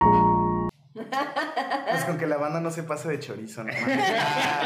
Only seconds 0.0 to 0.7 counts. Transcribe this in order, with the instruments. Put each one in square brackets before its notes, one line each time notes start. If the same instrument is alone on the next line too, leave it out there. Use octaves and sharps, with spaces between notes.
[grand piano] A#1 A#2 G#3 A#5 C#6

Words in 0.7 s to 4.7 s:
Pues con que la banda no se pase de chorizo, ¿no?